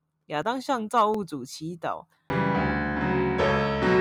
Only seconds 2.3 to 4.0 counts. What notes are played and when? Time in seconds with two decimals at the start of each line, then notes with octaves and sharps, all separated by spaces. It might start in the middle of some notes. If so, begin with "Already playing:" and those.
Already playing: F#2 C#3 E3 G3
2.54 D2
2.97 C#3 F#3
3.38 C#2 A4 C#5
3.82 B2 F#3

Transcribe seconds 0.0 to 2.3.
亚当向造物主祈祷